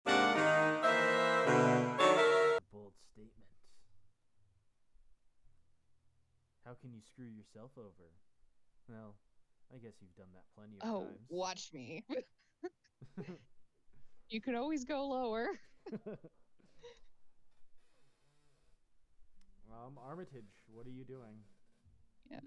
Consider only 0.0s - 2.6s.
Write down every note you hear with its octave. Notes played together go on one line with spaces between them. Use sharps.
G#2 C3 A#3 D4 D5 F#5
D#3 D#4
E3 A#3 C5 E5
B2 D3
D#3 F#3 D4 A4 C#5
A#4 E5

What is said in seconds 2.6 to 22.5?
a bold statement. How can you screw yourself over? Well, I guess you've done that plenty of Oh, times. Oh, watch me. you can always go lower. um, Armitage, what are you doing?